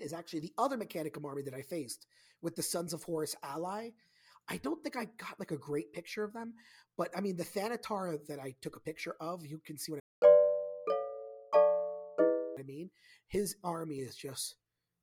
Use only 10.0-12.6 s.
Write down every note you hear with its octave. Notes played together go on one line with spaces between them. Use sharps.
B4 D5 G5 C6
A4 C#5 F5
A4 D5 F5 A5 C#6
E4 G#4 B4 D#5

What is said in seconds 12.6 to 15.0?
I mean. His army is just